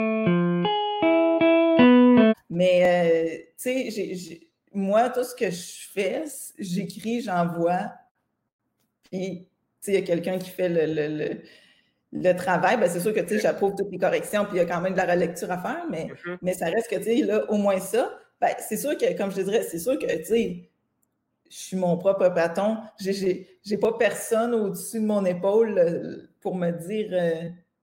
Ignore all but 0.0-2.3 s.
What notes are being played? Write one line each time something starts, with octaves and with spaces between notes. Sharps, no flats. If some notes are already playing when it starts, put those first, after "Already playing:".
Already playing: A3
F3
G#4
E4
E4
B3
A3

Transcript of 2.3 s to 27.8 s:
Mais, tu sais, moi, tout ce que je fais, j'écris, j'envoie, puis, tu sais, il y a quelqu'un qui fait le le travail, ben c'est sûr que tu sais, j'approuve toutes les corrections, puis il y a quand même de la relecture à faire, mais, mm-hmm. mais ça reste que tu sais, là, au moins ça, ben, c'est sûr que, comme je te dirais, c'est sûr que tu sais, je suis mon propre patron. J'ai, pas personne au-dessus de mon épaule euh, pour me dire euh,